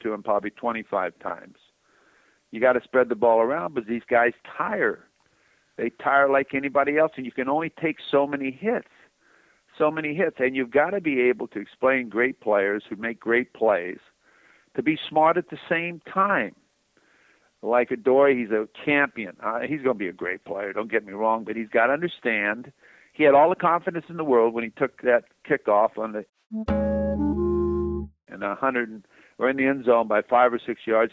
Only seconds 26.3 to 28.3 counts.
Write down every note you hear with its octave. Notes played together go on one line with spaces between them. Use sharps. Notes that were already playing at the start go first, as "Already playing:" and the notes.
A3
D#2 G#3 C#5
D4
F4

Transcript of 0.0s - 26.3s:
to him probably 25 times. You got to spread the ball around, but these guys tire. They tire like anybody else, and you can only take so many hits. So many hits, and you've got to be able to explain great players who make great plays to be smart at the same time. Like Adoree', he's a champion. Uh, he's going to be a great player. Don't get me wrong, but he's got to understand he had all the confidence in the world when he took that kickoff on the